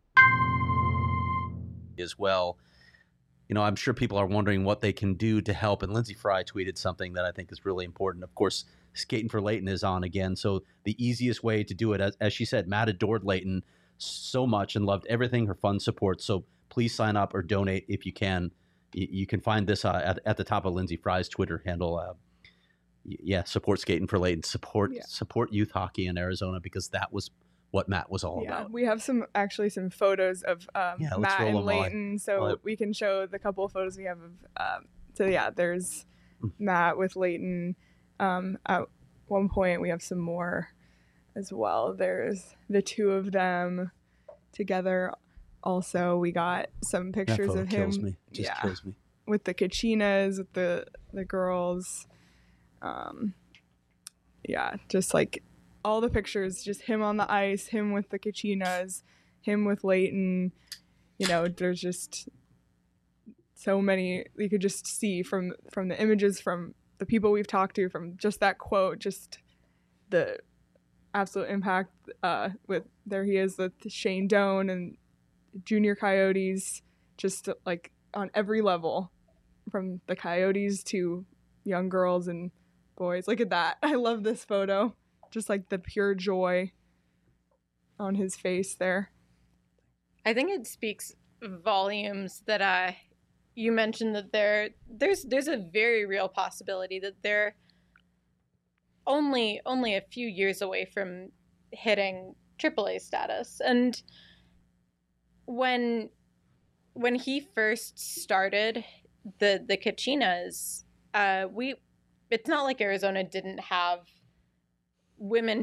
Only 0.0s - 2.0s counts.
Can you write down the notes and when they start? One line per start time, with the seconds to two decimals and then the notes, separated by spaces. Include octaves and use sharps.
0.17 F1 F2 A#2 C6 G6 C7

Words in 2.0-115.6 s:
as well. You know, I'm sure people are wondering what they can do to help. And Lyndsey Fry tweeted something that I think is really important. Of course, Skating for Leighton is on again. So the easiest way to do it, as, as she said, Matt adored Leighton so much and loved everything her fund supports. So please sign up or donate if you can. You, you can find this uh, at, at the top of Lyndsey Fry's Twitter handle. Uh, yeah, support Skating for Leighton. Support Yeah. support youth hockey in Arizona because that was what Matt was all yeah, about. we have some actually some photos of um, Yeah, Matt and Leighton, so I- we can show the couple of photos we have of. Um, so yeah, there's Mm. Matt with Leighton. Um, at one point, we have some more as well. There's the two of them together. Also, we got some pictures of him. kills me. Just yeah, kills me. with the Kachinas, with the the girls. Um, yeah, just like all the pictures, just him on the ice, him with the Kachinas, him with Leighton. You know, there's just so many you could just see from from the images from the people we've talked to from just that quote, just the absolute impact uh, with there he is with Shane Doan and Junior Coyotes, just like on every level, from the Coyotes to young girls and boys. Look at that! I love this photo. Just like the pure joy on his face there. I think it speaks volumes that uh, you mentioned that there there's there's a very real possibility that they're only only a few years away from hitting AAA status. And when when he first started the the Kachinas, uh, we it's not like Arizona didn't have women